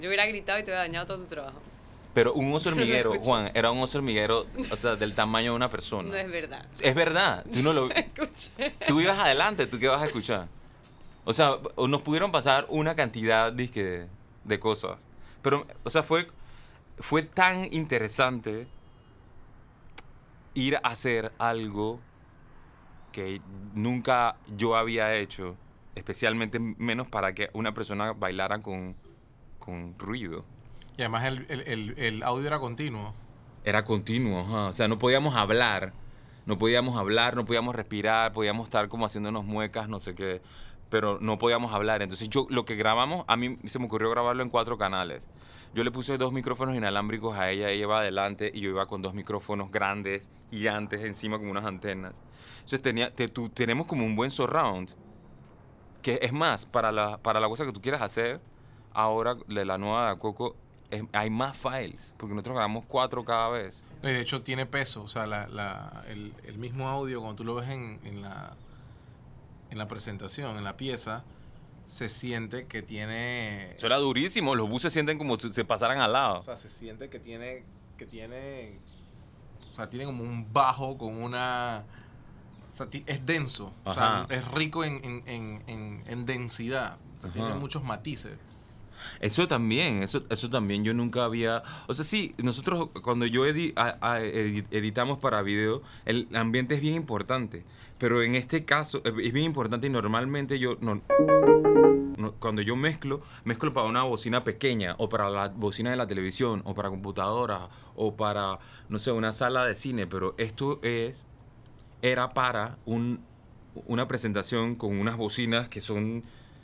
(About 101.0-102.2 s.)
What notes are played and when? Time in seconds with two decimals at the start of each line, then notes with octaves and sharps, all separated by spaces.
101.10 C#5
101.19 D#3
101.28 C#5
101.42 G#4
101.47 D#3 A#4
101.64 G#4
101.74 F#2 A#4
101.83 G#4